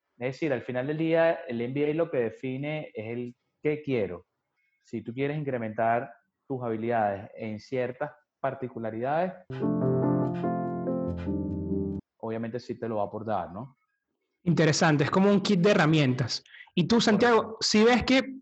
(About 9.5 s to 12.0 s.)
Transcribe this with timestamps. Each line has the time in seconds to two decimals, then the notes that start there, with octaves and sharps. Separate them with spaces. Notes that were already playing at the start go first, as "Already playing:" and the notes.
Already playing: C3
9.60 F3 A3 D4
9.81 C3
10.02 F3 A3 D4
10.22 F3
10.43 A3 C4 F4
10.65 F3
10.85 A3 C4 F4
11.06 F2
11.26 D#3 G3 D4 G4
11.47 F2
11.68 D#3 G3 D4 G4